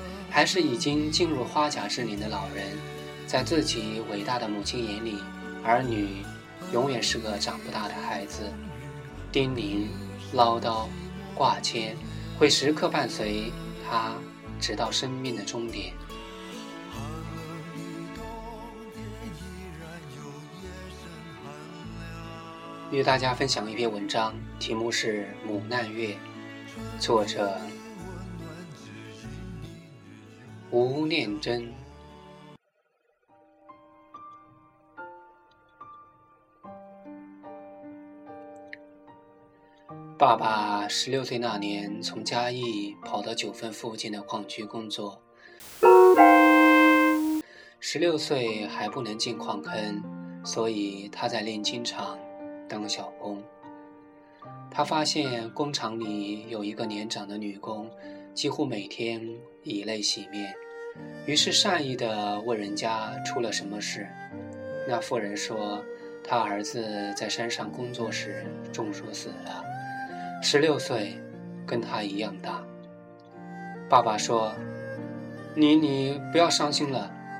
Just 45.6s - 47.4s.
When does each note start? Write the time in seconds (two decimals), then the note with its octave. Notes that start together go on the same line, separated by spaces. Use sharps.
45.83 F#4 A#4 B4 A#5
46.17 D#4 B4 C5 F5 G5